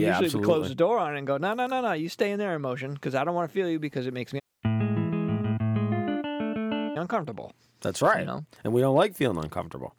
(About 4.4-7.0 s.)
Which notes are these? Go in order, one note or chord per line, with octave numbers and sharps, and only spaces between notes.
A2
G#3
E3
G#3
A2
A2
A2
G#3
F4
D4
D4
A3
A3
D4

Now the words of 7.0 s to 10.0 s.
uncomfortable. That's right. You know? And we don't like feeling uncomfortable.